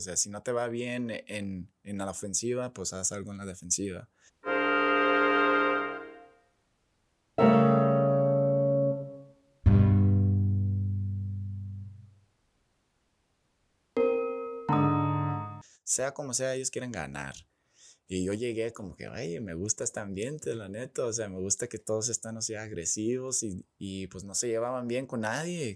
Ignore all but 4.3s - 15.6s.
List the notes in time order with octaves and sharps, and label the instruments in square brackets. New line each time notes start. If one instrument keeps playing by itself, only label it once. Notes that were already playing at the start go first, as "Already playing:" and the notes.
[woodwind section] C2 D4 G#4 A#4 C5 F5
[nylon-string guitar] C#3 G3 A3 C#4 A#4 E5
[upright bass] G2 B2
[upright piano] C4 [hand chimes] A#4
[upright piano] G#2 D3 [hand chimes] A#5 D#6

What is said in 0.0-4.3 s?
O sea, si no te va bien en, en la ofensiva, pues haz algo en la defensiva.